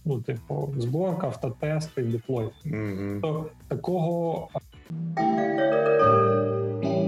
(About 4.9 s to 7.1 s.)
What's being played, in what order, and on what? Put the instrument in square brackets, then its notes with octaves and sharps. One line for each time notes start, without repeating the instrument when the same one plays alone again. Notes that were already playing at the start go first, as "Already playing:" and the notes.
Already playing: [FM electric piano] E3 G3 A#3
[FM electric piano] D3 A3 E4 G4 [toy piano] E5 G5
[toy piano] D5 F5
C#5 E5
A#4 D5
A#4 D5
[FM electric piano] A2 G3 D4 G4 [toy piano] A4 C#5
[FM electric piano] E3 G3 C#4 E4 G4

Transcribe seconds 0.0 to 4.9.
Ну, типу, зборка, автотести, deploy. Mm-hmm. То такого